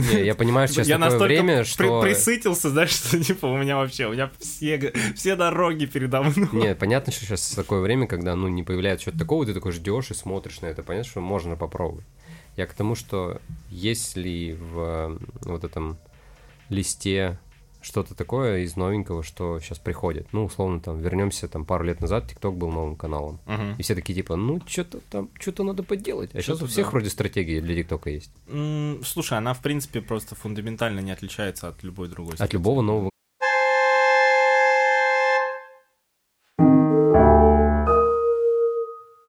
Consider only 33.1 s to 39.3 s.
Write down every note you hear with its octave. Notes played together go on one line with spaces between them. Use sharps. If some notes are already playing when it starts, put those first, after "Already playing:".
C5 G#5 A5
D#3 C4
A4
D2 G4
A#4 D#6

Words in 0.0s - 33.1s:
Не, я понимаю, сейчас я такое время, что... При, присытился, знаешь, что типа у меня вообще, у меня все, все дороги передо мной. Не, понятно, что сейчас такое время, когда, ну, не появляется что-то такого, ты такой ждешь и смотришь на это, понятно, что можно попробовать. Я к тому, что если в вот этом листе что-то такое из новенького, что сейчас приходит. Ну, условно, там, вернемся там пару лет назад, ТикТок был новым каналом. Uh-huh. И все такие, типа, ну, что-то там, что-то надо поделать. А сейчас у всех да. вроде стратегии для ТикТока есть. Mm, слушай, она, в принципе, просто фундаментально не отличается от любой другой От любого нового